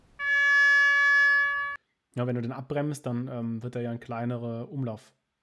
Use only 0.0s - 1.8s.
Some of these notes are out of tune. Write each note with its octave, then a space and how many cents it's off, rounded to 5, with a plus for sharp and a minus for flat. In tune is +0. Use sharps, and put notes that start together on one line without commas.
C#5 +45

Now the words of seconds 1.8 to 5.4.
Ja, wenn du den abbremst, dann ähm, wird er ja ein kleinere Umlauf,